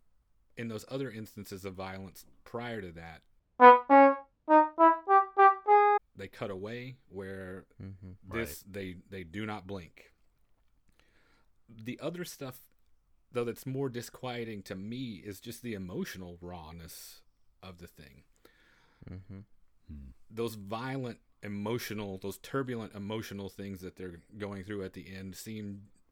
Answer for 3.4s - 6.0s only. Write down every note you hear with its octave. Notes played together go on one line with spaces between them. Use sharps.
B3
C#4
D#4
E4
G4
G4
G#4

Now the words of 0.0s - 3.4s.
in those other instances of violence prior to that,